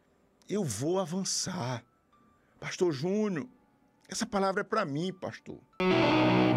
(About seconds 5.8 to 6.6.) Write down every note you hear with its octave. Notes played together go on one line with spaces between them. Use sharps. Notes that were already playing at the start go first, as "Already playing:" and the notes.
Already playing: F#3
B2 E4
D4
B2 D#4
F#3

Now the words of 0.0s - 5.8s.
eu vou avançar. Pastor Júnior, essa palavra é para mim, pastor.